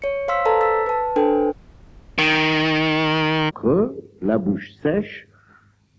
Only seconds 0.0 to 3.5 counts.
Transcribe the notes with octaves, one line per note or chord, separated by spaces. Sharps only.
C#5 C#7
C5 F5 C6 E6 B6
A4 B4 C5 D5 A5 A#5
E6 A6 B6
B4 A5
D4 A4 B4 C5 G5 G#5
D#3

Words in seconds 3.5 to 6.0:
creux, la bouche sèche,